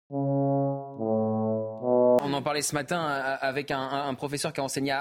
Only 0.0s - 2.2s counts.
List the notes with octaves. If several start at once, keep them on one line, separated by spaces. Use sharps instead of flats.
C#3
A2
B2